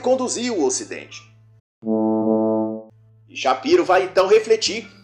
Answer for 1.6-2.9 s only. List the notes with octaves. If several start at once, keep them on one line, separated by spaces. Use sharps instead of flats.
A2
A2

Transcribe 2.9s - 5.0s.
E Shapiro vai então refletir